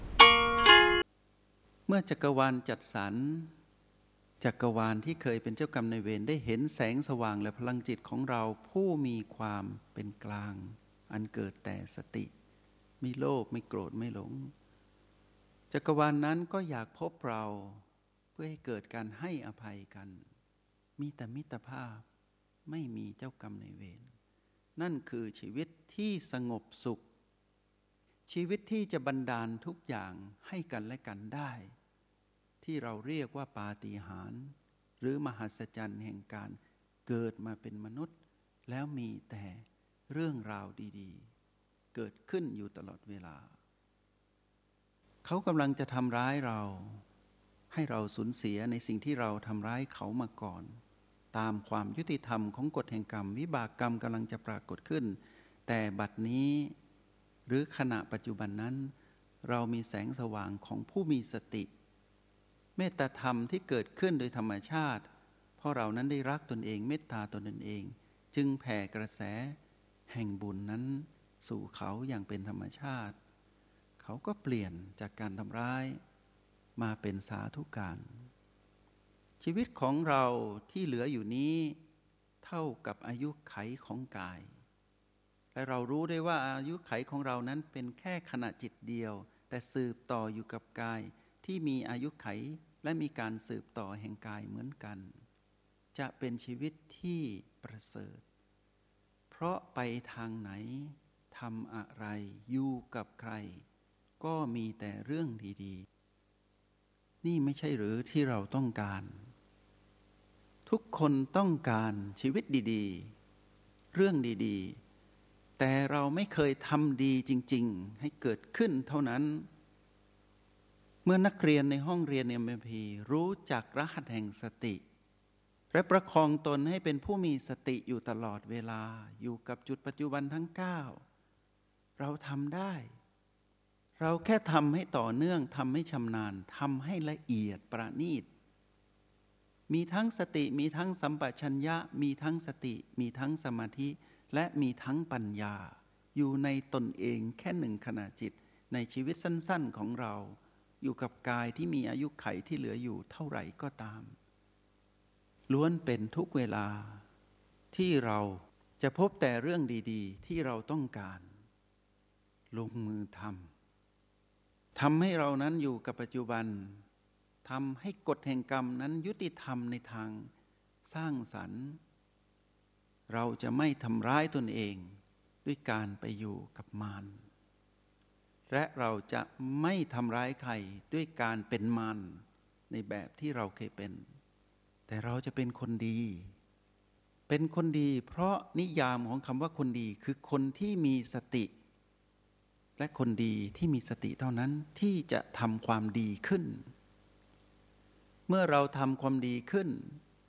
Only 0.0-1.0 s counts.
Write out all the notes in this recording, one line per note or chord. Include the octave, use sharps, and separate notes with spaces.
A#3 C#6
F4 G#4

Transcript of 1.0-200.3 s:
เมื่อจักรวาลจัดสรรจักรวาลที่เคยเป็นเจ้ากรรมในเวรได้เห็นแสงสว่างและพลังจิตของเราผู้มีความเป็นกลางอันเกิดแต่สติไม่โลภไม่โกรธไม่หลงจักรวาลนนั้นก็อยากพบเราเพื่อให้เกิดการให้อภัยกันมีแต่มิตรภาพไม่มีเจ้ากรรมในเวรนั่นคือชีวิตที่สงบสุขชีวิตที่จะบันดาลทุกอย่างให้กันและกันได้ที่เราเรียกว่าปาฏิหาริย์หรือมหัศจรรย์แห่งการเกิดมาเป็นมนุษย์แล้วมีแต่เรื่องราวดีๆ เกิดขึ้นอยู่ตลอดเวลาเขากำลังจะทำร้ายเราให้เราสูญเสียในสิ่งที่เราทำร้ายเขามาก่อนตามความยุติธรรมของกฎแห่งกรรม วิบากกรรมกำลังจะปรากฏขึ้นแต่บัดนี้หรือขณะปัจจุบันนั้นเรามีแสงสว่างของผู้มีสติเมตตาธรรมที่เกิดขึ้นโดยธรรมชาติเพราะเรานั้นได้รักตนเองเมตตาตนเองจึงแผ่กระแสแห่งบุญนั้นสู่เขาอย่างเป็นธรรมชาติเขาก็เปลี่ยนจากการทำร้ายมาเป็นสาธุการชีวิตของเราที่เหลืออยู่นี้เท่ากับอายุไขของกายและเรารู้ได้ว่าอายุไขของเรานั้นเป็นแค่ขณะจิตเดียวแต่สืบต่ออยู่กับกายที่มีอายุไขและมีการสืบต่อแห่งกายเหมือนกันจะเป็นชีวิตที่ประเสริฐเพราะไปทางไหนทำอะไรอยู่กับใครก็มีแต่เรื่องดีๆนี่ไม่ใช่หรือที่เราต้องการทุกคนต้องการชีวิตดีๆ เรื่องดีๆ แต่เราไม่เคยทำดีจริง ๆ ให้เกิดขึ้นเท่านั้นเมื่อนักเรียนในห้องเรียนเอ็มพีรู้จักรหัสแห่งสติและประคองตนให้เป็นผู้มีสติอยู่ตลอดเวลาอยู่กับจุดปัจจุบันทั้งเก้าเราทำได้เราแค่ทำให้ต่อเนื่องทำให้ชำนาญทำให้ละเอียดประณีตมีทั้งสติมีทั้งสัมปชัญญะ มีทั้งสติ มีทั้งสมาธิและมีทั้งปัญญาอยู่ในตนเองแค่หนึ่งขณะจิตในชีวิตสั้น ๆของเราอยู่กับกายที่มีอายุไขที่เหลืออยู่เท่าไหร่ก็ตามล้วนเป็นทุกเวลาที่เราจะพบแต่เรื่องดี ๆ ที่เราต้องการลงมือทำทำให้เรานั้นอยู่กับปัจจุบันทำให้กฎแห่งกรรมนั้นยุติธรรมในทางสร้างสรรค์เราจะไม่ทำร้ายตนเองด้วยการไปอยู่กับมารและเราจะไม่ทำร้ายใครด้วยการเป็นมันในแบบที่เราเคยเป็นแต่เราจะเป็นคนดีเป็นคนดี เพราะนิยามของคำว่าคนดีคือคนที่มีสติและคนดีที่มีสติเท่านั้นที่จะทำความดีขึ้นเมื่อเราทำความดีขึ้น